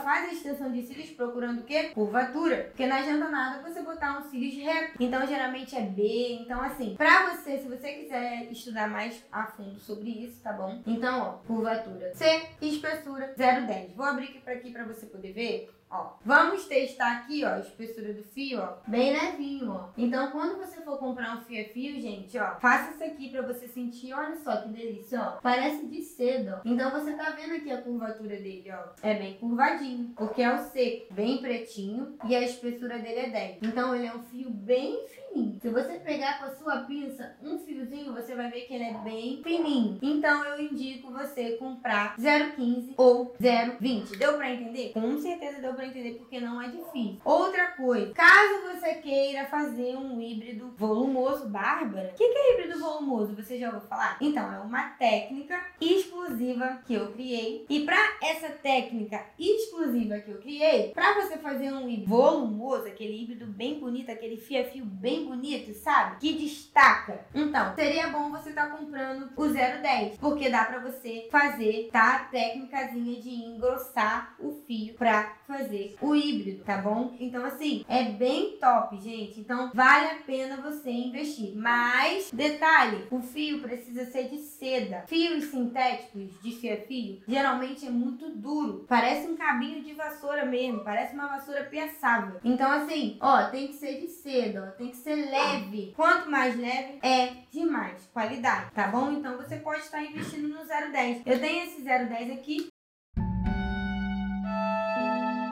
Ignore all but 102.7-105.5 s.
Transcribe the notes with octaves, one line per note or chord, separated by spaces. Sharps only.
B1 A2 F#3 A5
G3 F#5
E5 A5
G#3 B3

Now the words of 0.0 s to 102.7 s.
faz a extensão de cílios procurando o quê? Curvatura. Porque não adianta nada você botar um cílios reto. Então, geralmente é B. Então, assim, pra você, se você quiser estudar mais a fundo sobre isso, tá bom? Então, ó, curvatura C, espessura 0,10. Vou abrir aqui pra, aqui pra você poder ver. Ó, vamos testar aqui, ó, a espessura do fio, ó, bem levinho, ó. Então, quando você for comprar um fio a fio, gente, ó, faça isso aqui pra você sentir, olha só que delícia, ó. Parece de seda. Então, você tá vendo aqui a curvatura dele, ó. É bem curvadinho, porque é o seco, bem pretinho, e a espessura dele é 10. Então, ele é um fio bem fininho. Se você pegar com a sua pinça um fiozinho, você vai ver que ele é bem fininho. Então, eu indico você comprar 0,15 ou 0,20. Deu pra entender? Com certeza deu pra entender porque não é difícil. Outra coisa, caso você queira fazer um híbrido volumoso, Bárbara, o que, que é híbrido volumoso? Você já ouviu falar? Então, é uma técnica exclusiva que eu criei. E para essa técnica exclusiva que eu criei, para você fazer um volumoso, aquele híbrido bem bonito, aquele fio-fio bem bonito, sabe? Que destaca. Então, seria bom você estar tá comprando o 010, porque dá para você fazer, tá? A técnicazinha de engrossar o fio para fazer o híbrido, tá bom? Então, assim, é bem top, gente. Então, vale a pena você investir. Mas, detalhe, o fio precisa ser de seda. Fios sintéticos de fio a fio, geralmente é muito duro. Parece um cabinho de vassoura mesmo. Parece uma vassoura piaçável. Então, assim, ó, tem que ser de seda, ó. Tem que ser leve. Quanto mais leve, é de mais qualidade, tá bom? Então, você pode estar investindo no 010. Eu tenho esse 010 aqui,